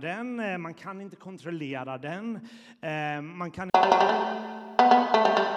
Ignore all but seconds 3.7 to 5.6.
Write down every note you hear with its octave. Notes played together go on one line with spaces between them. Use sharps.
F#3
G3
F#3
G3
A3
B3
B3
A3
G3
G3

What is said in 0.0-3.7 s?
den, eh, man kan inte kontrollera den, eh, man kan